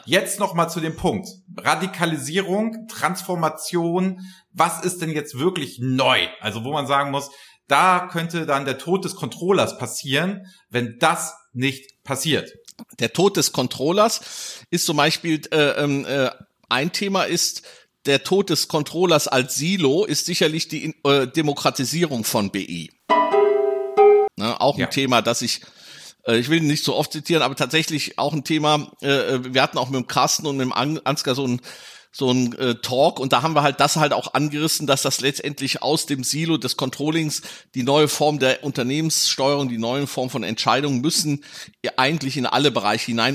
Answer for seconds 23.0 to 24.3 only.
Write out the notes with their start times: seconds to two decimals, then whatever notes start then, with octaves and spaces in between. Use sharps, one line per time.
23.09 D4 D#5 E5 B5
23.31 G4 G#4 E5
23.97 G#4 G5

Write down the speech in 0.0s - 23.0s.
Jetzt noch mal zu dem Punkt: Radikalisierung, Transformation. Was ist denn jetzt wirklich neu? Also wo man sagen muss, da könnte dann der Tod des Controllers passieren, wenn das nicht passiert. Der Tod des Controllers ist zum Beispiel äh, ähm, äh, ein Thema ist, der Tod des Controllers als Silo ist sicherlich die äh, Demokratisierung von BI.